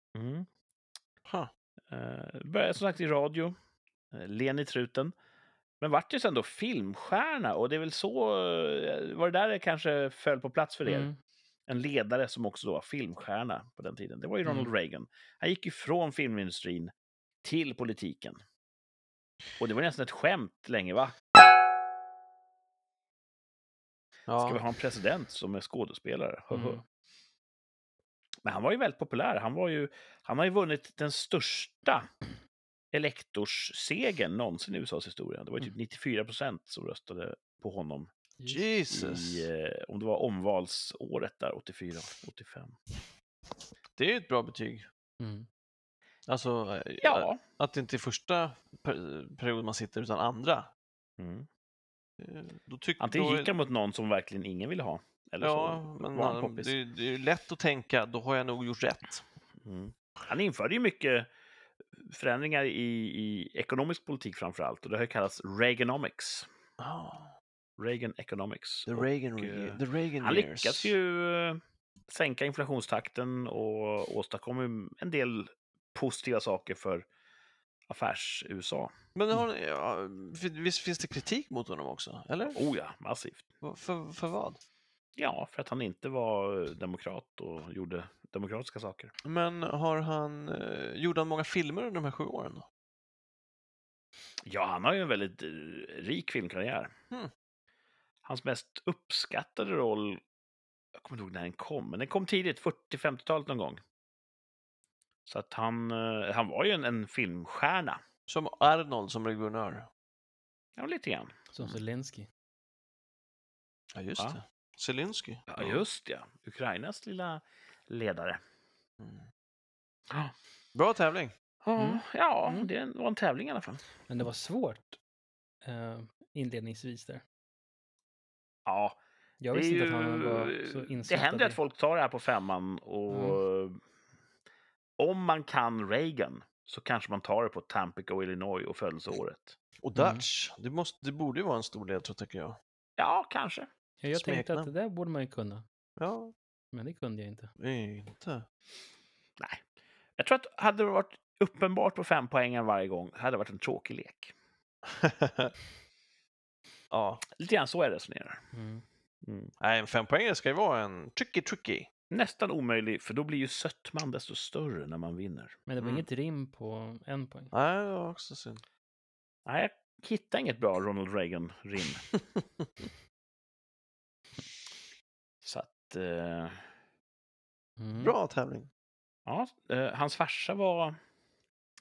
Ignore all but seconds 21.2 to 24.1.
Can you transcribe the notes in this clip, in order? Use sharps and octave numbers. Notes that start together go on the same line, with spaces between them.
F#5 G#5 E6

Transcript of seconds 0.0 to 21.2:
Mm. Huh. Uh, började som sagt i radio, uh, len i truten. Men vart ju sen då filmstjärna och det är väl så, uh, var det där det kanske föll på plats för er? Mm. En ledare som också då var filmstjärna på den tiden. Det var ju Ronald Mm. Reagan. Han gick ju från filmindustrin till politiken. Och det var nästan ett skämt länge, va?